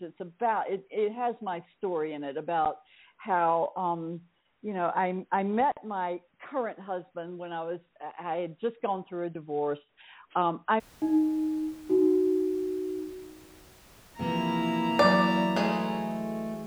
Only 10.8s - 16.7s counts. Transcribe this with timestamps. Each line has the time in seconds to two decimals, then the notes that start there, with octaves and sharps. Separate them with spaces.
11.02 D#4
11.89 D#4 F#4
14.19 C3 E3 F3 A#3 E4 A#5
14.99 E3 F#3 D5
15.56 G#3 A3 G#5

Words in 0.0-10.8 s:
It's about it. It has my story in it about how um, you know, I I met my current husband when I was I had just gone through a divorce. Um, I